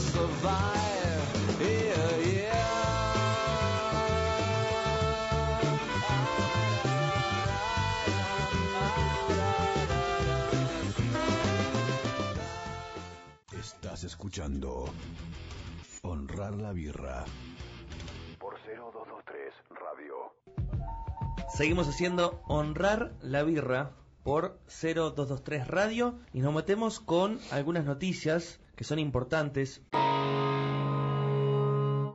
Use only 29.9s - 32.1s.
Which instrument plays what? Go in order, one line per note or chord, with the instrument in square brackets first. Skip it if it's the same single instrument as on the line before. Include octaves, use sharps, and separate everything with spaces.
[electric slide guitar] C#3 E4 [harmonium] G#3 G#4 [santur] A#4 D#5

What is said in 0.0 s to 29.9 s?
survive. Estás escuchando Honrar la Birra por 0223 Radio. Seguimos haciendo Honrar la Birra por 0223 Radio y nos metemos con algunas noticias que son importantes,